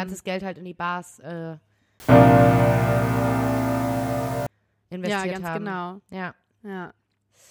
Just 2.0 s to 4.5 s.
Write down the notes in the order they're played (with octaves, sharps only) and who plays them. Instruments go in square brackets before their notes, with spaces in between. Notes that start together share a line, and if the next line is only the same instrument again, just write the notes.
[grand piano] C2 A#2 F3 A#3 D4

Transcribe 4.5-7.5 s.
investiert Ja, ganz haben. genau. Ja. Ja.